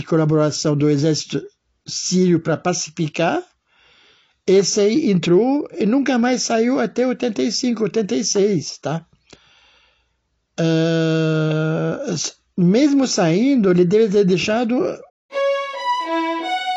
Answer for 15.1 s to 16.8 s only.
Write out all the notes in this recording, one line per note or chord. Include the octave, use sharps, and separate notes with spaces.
C#5
B5
E4
F#5